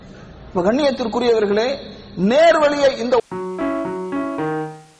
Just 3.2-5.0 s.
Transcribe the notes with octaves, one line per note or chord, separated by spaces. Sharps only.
F#3
C#4 E4
F#3
C#4 E4
D#3